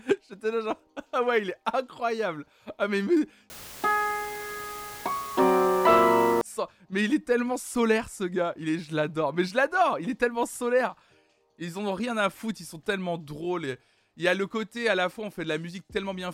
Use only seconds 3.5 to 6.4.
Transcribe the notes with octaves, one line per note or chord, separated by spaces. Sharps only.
G#4
C#6
F#3 C4 D5
A#2 E5 B5